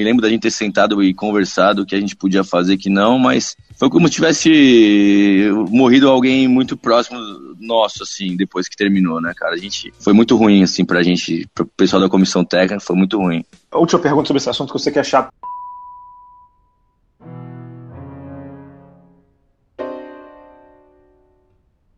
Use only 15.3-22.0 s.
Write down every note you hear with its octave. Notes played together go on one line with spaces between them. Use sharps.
B5
B2 E3
F2 C#3
C4 D4 F#4 C5 D#5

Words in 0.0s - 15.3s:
lembro da gente ter sentado e conversado o que a gente podia fazer, que não, mas foi como se tivesse morrido alguém muito próximo nosso, assim, depois que terminou, né, cara? A gente foi muito ruim, assim, pra gente, pro pessoal da comissão técnica, foi muito ruim. Última pergunta sobre esse assunto que eu sei que é chato